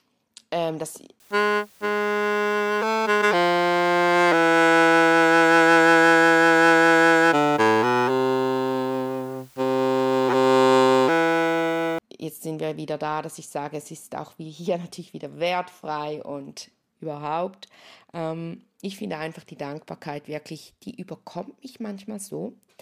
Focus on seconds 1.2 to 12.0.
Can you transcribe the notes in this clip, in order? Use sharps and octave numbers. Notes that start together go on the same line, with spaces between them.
G#3
G#3
A3
G#3
G#3
F3
E3
D3
A2
B2
C3
C3
B2
C3
E3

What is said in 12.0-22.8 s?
jetzt sind wir wieder da, dass ich sage, es ist auch wie hier natürlich wieder wertfrei und überhaupt. Ähm, ich finde einfach die Dankbarkeit wirklich, die überkommt mich manchmal so.